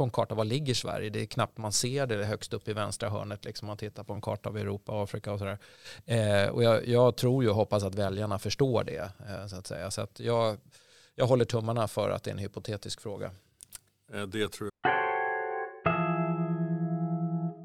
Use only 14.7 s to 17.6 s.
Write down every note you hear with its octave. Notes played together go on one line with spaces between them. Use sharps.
F#4 G4 A4 C5 C#5 G5
E3 F3 G#4 E5